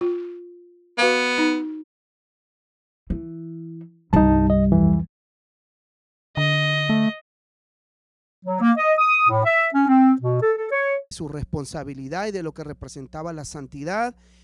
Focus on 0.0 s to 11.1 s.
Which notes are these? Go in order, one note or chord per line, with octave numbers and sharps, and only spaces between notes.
F4
B3 F#4 B4 F5
D#4
E3
C2 G2 D#4 A5
D#5
F2 E3
D3 D#5
A3
F#3
A#3
D#5
D#6
A2
E5
C#4
C4
B2
A4
A4
C#5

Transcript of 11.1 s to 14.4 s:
su responsabilidad y de lo que representaba la santidad.